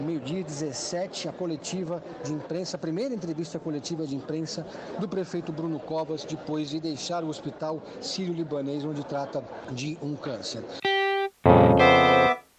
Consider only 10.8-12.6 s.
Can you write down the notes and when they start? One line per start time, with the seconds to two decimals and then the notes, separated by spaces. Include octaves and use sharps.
10.85 G4
11.46 F2 A#2 C#3 G3
11.80 B3 C5 E5 D6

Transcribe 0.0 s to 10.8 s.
meio-dia 17, a coletiva de imprensa, a primeira entrevista coletiva de imprensa do prefeito Bruno Covas, depois de deixar o hospital sírio-libanês, onde trata de um câncer.